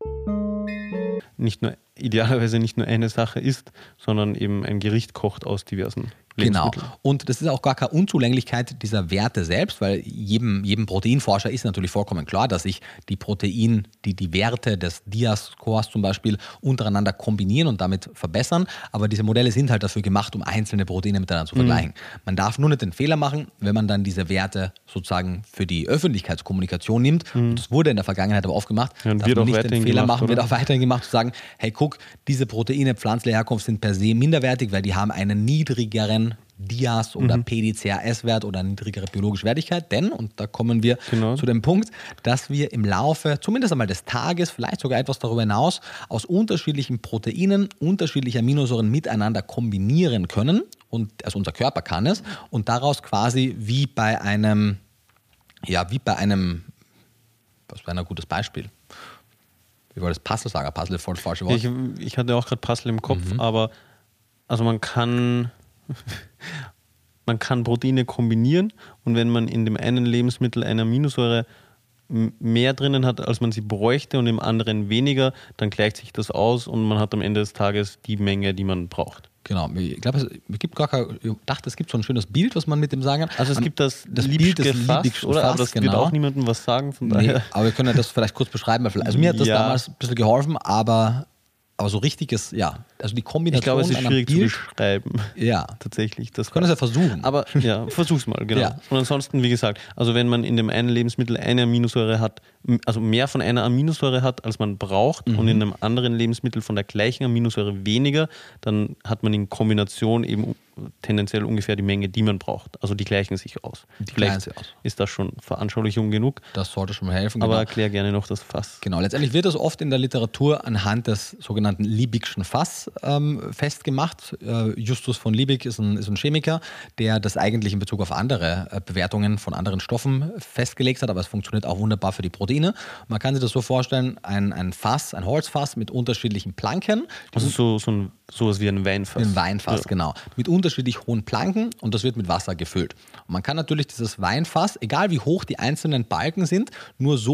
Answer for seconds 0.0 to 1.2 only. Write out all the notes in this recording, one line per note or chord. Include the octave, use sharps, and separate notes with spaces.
C#2 A4
G#3 D#5 C6
A6 A#6 C7 D#7
F#3 A4 A#4 C#5 A5 A6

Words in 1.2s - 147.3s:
nicht nur idealerweise nicht nur eine Sache isst, sondern eben ein Gericht kocht aus diversen Genau. Und das ist auch gar keine Unzulänglichkeit dieser Werte selbst, weil jedem, jedem Proteinforscher ist natürlich vollkommen klar, dass sich die Protein, die, die Werte des Dias-Scores zum Beispiel untereinander kombinieren und damit verbessern. Aber diese Modelle sind halt dafür gemacht, um einzelne Proteine miteinander zu vergleichen. Mhm. Man darf nur nicht den Fehler machen, wenn man dann diese Werte sozusagen für die Öffentlichkeitskommunikation nimmt. Mhm. Und das wurde in der Vergangenheit aber oft gemacht. Ja, darf man nicht den Fehler machen, oder? wird auch weiterhin gemacht, zu sagen, hey, guck, diese Proteine pflanzlicher Herkunft sind per se minderwertig, weil die haben einen niedrigeren Dias oder mhm. PDCAS-Wert oder niedrigere biologische Wertigkeit. Denn, und da kommen wir genau. zu dem Punkt, dass wir im Laufe, zumindest einmal des Tages, vielleicht sogar etwas darüber hinaus, aus unterschiedlichen Proteinen unterschiedliche Aminosäuren miteinander kombinieren können. Und also unser Körper kann es. Und daraus quasi wie bei einem, ja, wie bei einem, was wäre ein gutes Beispiel? Wie war das Puzzle sagen? Puzzle voll falsche Wort. Ich, ich hatte auch gerade Puzzle im Kopf, mhm. aber also man kann man kann Proteine kombinieren und wenn man in dem einen Lebensmittel eine Aminosäure mehr drinnen hat, als man sie bräuchte und im anderen weniger, dann gleicht sich das aus und man hat am Ende des Tages die Menge, die man braucht. Genau, ich glaube, es gibt gar kein, ich dachte, es gibt so ein schönes Bild, was man mit dem sagen kann. Also es gibt das, das Bild des Fass, oder? aber das genau. wird auch niemandem was sagen, von daher. Nee, aber wir können das vielleicht kurz beschreiben. Also mir hat das ja. damals ein bisschen geholfen, aber aber so richtiges, ja, also die Kombination. Ich glaube, es ist schwierig Bild, zu beschreiben. Ja. Tatsächlich. Das können es ja versuchen. Aber ja, versuch's mal, genau. Ja. Und ansonsten, wie gesagt, also wenn man in dem einen Lebensmittel eine Aminosäure hat, also mehr von einer Aminosäure hat, als man braucht, mhm. und in einem anderen Lebensmittel von der gleichen Aminosäure weniger, dann hat man in Kombination eben tendenziell ungefähr die Menge, die man braucht. Also die gleichen sich aus. Die Vielleicht sich aus. ist das schon Veranschaulichung genug. Das sollte schon mal helfen. Aber genau. erklär gerne noch das Fass. Genau, letztendlich wird das oft in der Literatur anhand des sogenannten Liebigschen Fass ähm, festgemacht. Äh, Justus von Liebig ist ein, ist ein Chemiker, der das eigentlich in Bezug auf andere äh, Bewertungen von anderen Stoffen festgelegt hat, aber es funktioniert auch wunderbar für die Proteine. Man kann sich das so vorstellen, ein, ein Fass, ein Holzfass mit unterschiedlichen Planken. Also so, so ein Sowas wie ein Weinfass. Ein Weinfass, ja. genau. Mit unterschiedlich hohen Planken und das wird mit Wasser gefüllt. Und man kann natürlich dieses Weinfass, egal wie hoch die einzelnen Balken sind, nur so